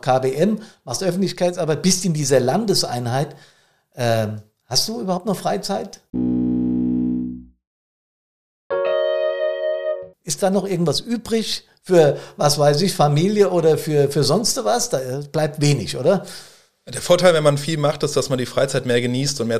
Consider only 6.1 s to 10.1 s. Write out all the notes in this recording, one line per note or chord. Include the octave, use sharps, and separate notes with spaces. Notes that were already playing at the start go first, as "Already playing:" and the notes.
B1
F#4 A#4 C#5
D#5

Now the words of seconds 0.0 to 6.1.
KBM, machst Öffentlichkeitsarbeit, bist in dieser Landeseinheit. Ähm, hast du überhaupt noch Freizeit?